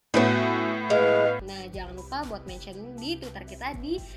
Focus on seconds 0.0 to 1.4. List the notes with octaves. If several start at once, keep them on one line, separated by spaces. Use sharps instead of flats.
A2 A3 B3 C#4 F#4
G#3 B4 F5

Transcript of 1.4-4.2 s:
Nah jangan lupa buat mention di twitter kita di